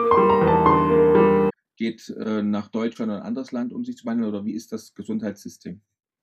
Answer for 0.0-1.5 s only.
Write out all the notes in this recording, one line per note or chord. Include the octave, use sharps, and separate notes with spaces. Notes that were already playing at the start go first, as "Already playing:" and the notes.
Already playing: A#3 D6
C6
G3
A#5
E2
A5
D3 C6
A#3
G3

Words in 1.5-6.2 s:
geht äh, nach Deutschland oder ein anderes Land, um sich zu behandeln? Oder wie ist das Gesundheitssystem?